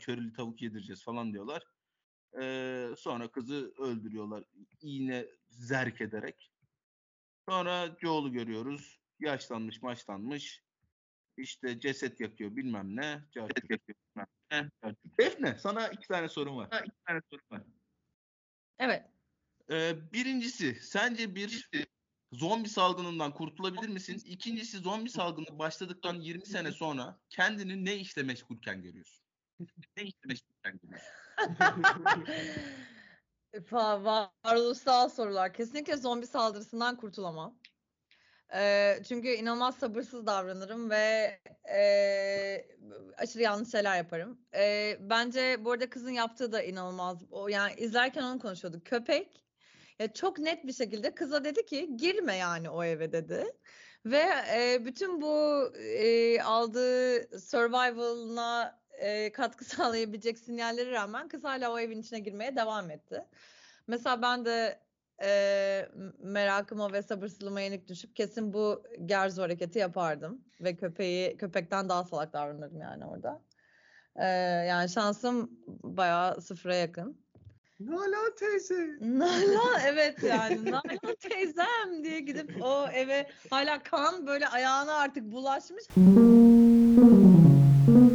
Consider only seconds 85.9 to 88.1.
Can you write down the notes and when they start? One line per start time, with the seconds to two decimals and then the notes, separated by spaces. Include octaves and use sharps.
85.97 F#3
86.07 G3
86.16 A#3
86.97 B3
87.02 A#3
87.12 G3
87.23 F#3
87.34 E3
87.44 C#3
87.88 A#3
87.95 B3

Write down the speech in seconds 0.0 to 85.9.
Körülü tavuk yedireceğiz falan diyorlar. Ee, sonra kızı öldürüyorlar. İğne zerk ederek. Sonra Joel'u görüyoruz. Yaşlanmış maçlanmış. İşte ceset yakıyor bilmem ne. Ceset yakıyor bilmem ne. Defne sana iki tane sorum var. iki tane sorum var. Evet. Ee, birincisi sence bir zombi salgınından kurtulabilir misin? İkincisi zombi salgını başladıktan 20 sene sonra kendini ne işle meşgulken görüyorsun? görüyorsun? Fa- Varoluşsal sorular. Kesinlikle zombi saldırısından kurtulamam. Ee, çünkü inanılmaz sabırsız davranırım ve e, aşırı yanlış şeyler yaparım. Ee, bence bu arada kızın yaptığı da inanılmaz. O yani izlerken onu konuşuyorduk. Köpek ya çok net bir şekilde kıza dedi ki girme yani o eve dedi. Ve e, bütün bu e, aldığı survival'ına e, katkı sağlayabilecek sinyallere rağmen kız hala o evin içine girmeye devam etti. Mesela ben de e, merakıma ve sabırsızlığıma yenik düşüp kesin bu gerzo hareketi yapardım. Ve köpeği köpekten daha salak davranırdım yani orada. E, yani şansım bayağı sıfıra yakın. Nalan teyze. Nalan evet yani Nalan teyzem diye gidip o eve hala kan böyle ayağına artık bulaşmış